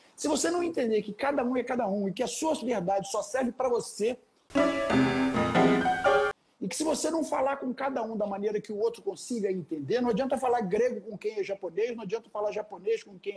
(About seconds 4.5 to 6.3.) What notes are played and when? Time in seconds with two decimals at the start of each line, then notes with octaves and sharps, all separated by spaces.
4.55 C#4 E4 D5
4.90 E2 C3
5.34 F2 A#2
5.55 F3 G3 G#3 B3 C4 E4
5.81 F#5 G6
6.04 G#4 C#5 D5 G5 F6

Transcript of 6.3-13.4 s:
e que se você não falar com cada um da maneira que o outro consiga entender, não adianta falar grego com quem é japonês, não adianta falar japonês com quem